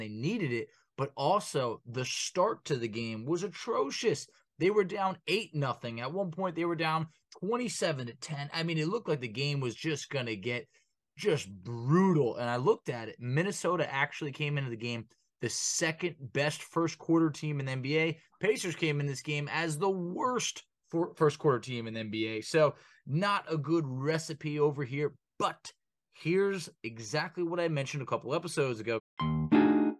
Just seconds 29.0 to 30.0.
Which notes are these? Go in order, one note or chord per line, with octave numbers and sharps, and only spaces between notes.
D#2 C6
A3 D4 D#4 F4 F#4 G#4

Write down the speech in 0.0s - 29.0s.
they needed it. But also, the start to the game was atrocious. They were down 8 nothing. At one point, they were down 27 to 10. I mean, it looked like the game was just going to get just brutal. And I looked at it. Minnesota actually came into the game the second best first quarter team in the NBA. Pacers came in this game as the worst first quarter team in the NBA. So, not a good recipe over here. But here's exactly what I mentioned a couple episodes ago.